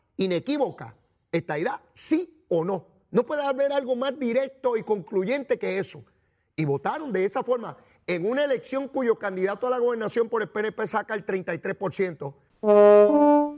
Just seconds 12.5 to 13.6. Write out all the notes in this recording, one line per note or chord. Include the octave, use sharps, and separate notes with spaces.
G#3
D4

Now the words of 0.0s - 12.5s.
inequívoca. ¿Esta idea sí o no? No puede haber algo más directo y concluyente que eso. Y votaron de esa forma en una elección cuyo candidato a la gobernación por el PNP saca el 33%